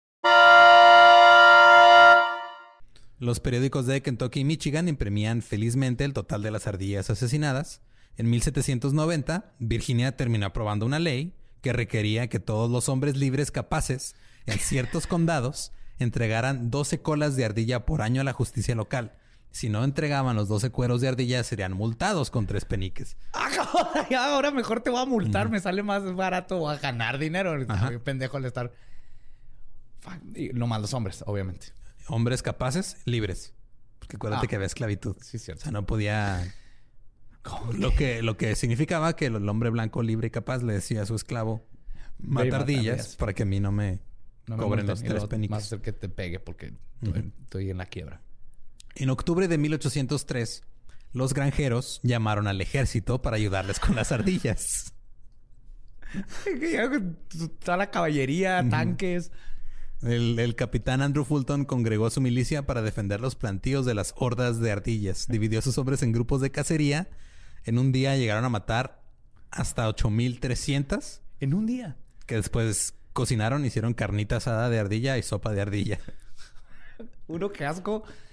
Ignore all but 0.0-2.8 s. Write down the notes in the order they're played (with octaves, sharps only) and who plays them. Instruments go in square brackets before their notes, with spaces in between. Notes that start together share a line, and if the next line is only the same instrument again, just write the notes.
[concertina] F4 D5 F5 A#5 B5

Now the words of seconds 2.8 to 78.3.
Los periódicos de Kentucky y Michigan imprimían felizmente el total de las ardillas asesinadas. En 1790, Virginia terminó aprobando una ley que requería que todos los hombres libres capaces en ciertos condados entregaran 12 colas de ardilla por año a la justicia local. Si no entregaban los 12 cueros de ardilla, serían multados con tres peniques. Ahora mejor te voy a multar, me sale más barato a ganar dinero. pendejo al estar. Y no más los hombres, obviamente. Hombres capaces, libres. Porque acuérdate ah. que había esclavitud. Sí, cierto. O sea, no podía. Lo que, lo que significaba que el hombre blanco libre y capaz le decía a su esclavo mata ardillas para que a mí no me, cobren los tres peniques. Más que te pegue porque estoy en la quiebra. En octubre de 1803, los granjeros llamaron al ejército para ayudarles con las ardillas. Toda la caballería, tanques. El, capitán Andrew Fulton congregó su milicia para defender los plantíos de las hordas de ardillas. Dividió a sus hombres en grupos de cacería. En un día llegaron a matar hasta 8300. En un día. Que después cocinaron, hicieron carnita asada de ardilla y sopa de ardilla. Uno, qué asco.